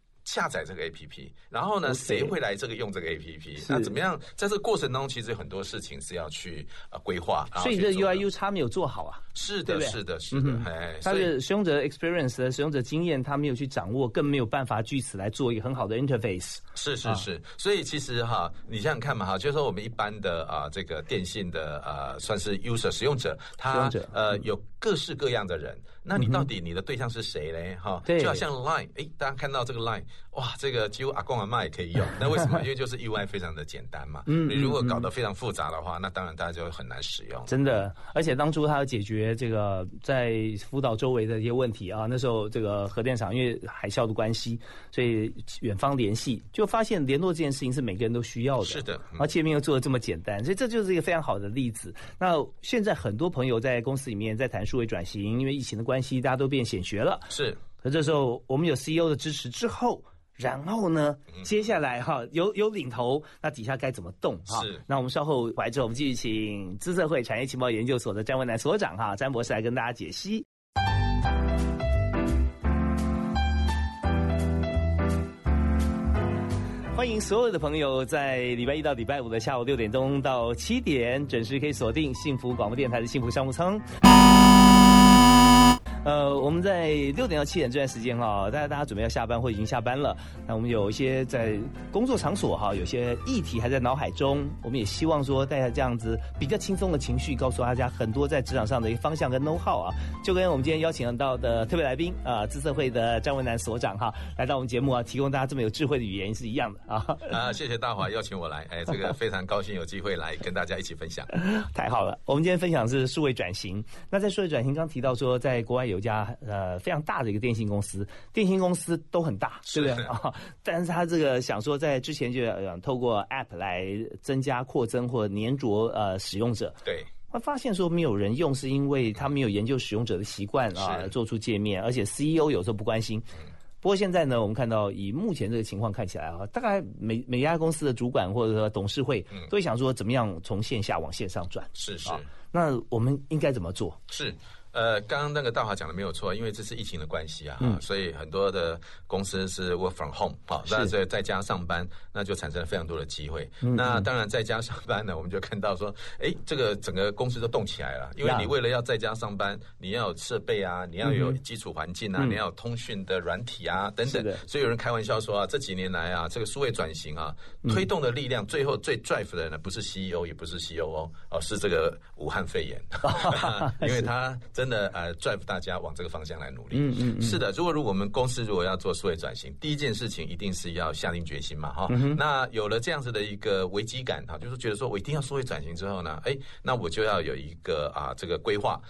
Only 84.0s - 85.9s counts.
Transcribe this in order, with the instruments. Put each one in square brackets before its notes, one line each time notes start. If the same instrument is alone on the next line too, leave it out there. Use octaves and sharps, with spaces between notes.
[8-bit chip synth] G#1 B3 B5 [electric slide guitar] G3 D#5 A#5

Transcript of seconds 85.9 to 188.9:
呃，我们在六点到七点这段时间哈，大家大家准备要下班或已经下班了。那我们有一些在工作场所哈，有些议题还在脑海中。我们也希望说带着这样子比较轻松的情绪，告诉大家很多在职场上的一个方向跟 know how 啊。就跟我们今天邀请到的特别来宾啊，资策会的张文南所长哈，来到我们节目啊，提供大家这么有智慧的语言是一样的啊。啊，谢谢大华邀请我来。哎，这个非常高兴有机会来跟大家一起分享，太好了。我们今天分享是数位转型。那在数位转型，刚提到说，在国外有一家呃非常大的一个电信公司，电信公司都很大，对不对啊？但是他这个想说，在之前就想透过 App 来 增加扩增或粘着呃使用者，对，他发现说没有人用，是因为他没有研究使用者的习惯啊，做出界面，而且 CEO 有时候不关心。不过现在呢，我们看到以目前这个情况看起来啊，大概每每家公司的主管或者说董事会都会想说，怎么样从线下往线上转？是是。那我们应该怎么做？是。呃，刚刚那个大华讲的没有错，因为这是疫情的关系啊，嗯。所以很多的公司是 work from home 啊，是。那在在家上班，那就产生了非常多的机会。嗯那当然在家上班呢，我们就看到说，哎，这个整个公司都动起来了，因为你为了要在家上班，你要有设备啊，你要有基础环境啊，嗯。你要有通讯的软体啊等等。所以有人开玩笑说啊，这几年来啊，这个数位转型啊，嗯。推动的力量，最后最 drive 的呢，不是 CEO，也不是 COO，哦，是这个武汉肺炎，因为他真的呃 drive 大家往这个方向来努力。嗯嗯嗯是的，如果如果我们公司如果要做数位转型，第一件事情一定是要下定决心嘛，哈、嗯那有了这样子的一个危机感哈，就是觉得说我一定要数位转型之后呢，哎，那我就要有一个啊这个规划。